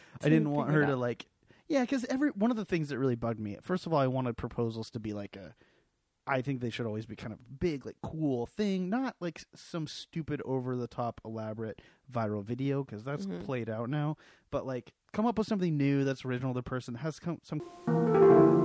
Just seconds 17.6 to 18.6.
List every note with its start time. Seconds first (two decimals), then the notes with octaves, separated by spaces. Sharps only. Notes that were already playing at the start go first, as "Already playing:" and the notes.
Already playing: F4
17.88 E3 A#3
18.07 A4
18.14 G4
18.22 F4
18.30 D3 F3 A#3 E4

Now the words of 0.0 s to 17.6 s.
I To didn't want figure her it to out. like. Yeah, because every one of the things that really bugged me. First of all, I wanted proposals to be like a. I think they should always be kind of big, like cool thing, not like some stupid, over the top, elaborate viral video because that's Mm-hmm. played out now. But like, come up with something new that's original to the person, has com- some